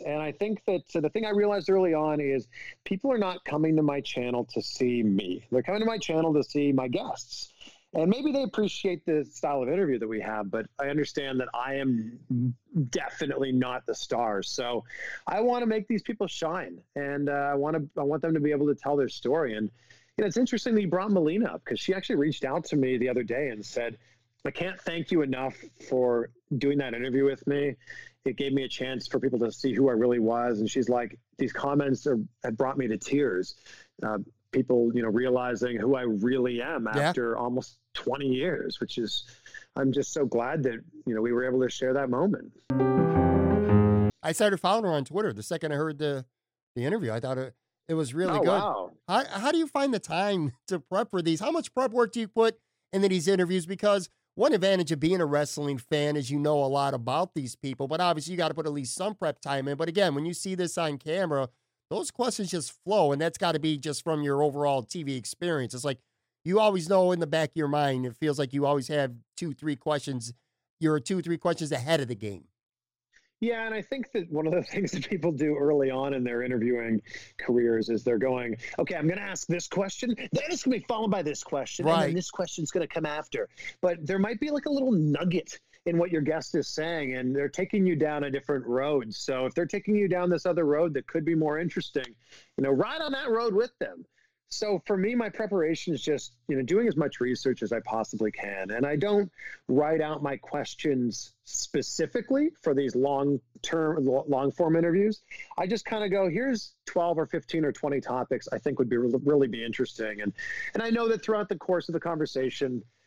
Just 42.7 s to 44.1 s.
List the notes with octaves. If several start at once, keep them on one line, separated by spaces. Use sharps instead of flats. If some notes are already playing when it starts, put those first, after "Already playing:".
Already playing: C3 C#4
G4
E3
F2
G3
G#3
G#2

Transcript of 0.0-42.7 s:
And I think that so the thing I realized early on is people are not coming to my channel to see me, they're coming to my channel to see my guests. And maybe they appreciate the style of interview that we have, but I understand that I am definitely not the star. So I want to make these people shine, and uh, I want to I want them to be able to tell their story. And you know, it's interesting that you brought Melina up because she actually reached out to me the other day and said, I can't thank you enough for doing that interview with me. It gave me a chance for people to see who I really was. And she's like, these comments are, have brought me to tears. Uh, people, you know, realizing who I really am Yeah. after almost 20 years, which is, I'm just so glad that, you know, we were able to share that moment.